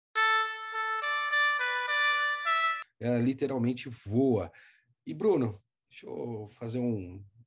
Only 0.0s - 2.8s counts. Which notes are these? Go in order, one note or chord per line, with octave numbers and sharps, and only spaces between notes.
A4
A4
D5
D5
B4
D5
E5